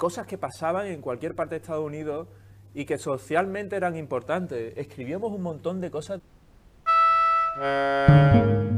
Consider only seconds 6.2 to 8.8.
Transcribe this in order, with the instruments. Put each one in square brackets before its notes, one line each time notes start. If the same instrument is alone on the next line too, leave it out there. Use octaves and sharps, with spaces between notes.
[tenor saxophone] E5
C#3
[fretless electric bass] D3
G#2 A#3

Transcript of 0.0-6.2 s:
cosas que pasaban en cualquier parte de Estados Unidos y que socialmente eran importantes. Escribíamos un montón de cosas